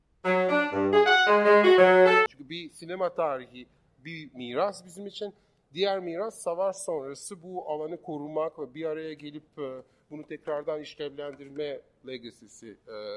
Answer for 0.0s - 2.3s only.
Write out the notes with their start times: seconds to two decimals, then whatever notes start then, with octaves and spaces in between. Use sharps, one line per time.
0.23 F#3
0.49 D4
0.72 G2
0.92 G#4
1.05 F#5
1.26 G#3
1.45 G#3
1.64 F#4
1.77 F#3
2.06 A4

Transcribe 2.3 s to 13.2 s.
Çünkü bir sinema tarihi bir miras bizim için. Diğer miras savaş sonrası bu alanı korumak ve bir araya gelip bunu tekrardan işlevlendirme legacy'si e,